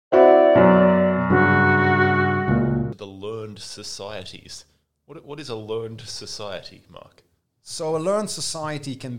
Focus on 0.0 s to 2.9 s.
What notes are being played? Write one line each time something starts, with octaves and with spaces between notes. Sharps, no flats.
C4 E4 F#4 D5
F#2 B2 F#3
G2 C#3 F#4
C#2 A#2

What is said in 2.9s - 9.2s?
the learned societies. What, what is a learned society, Mark? So, a learned society can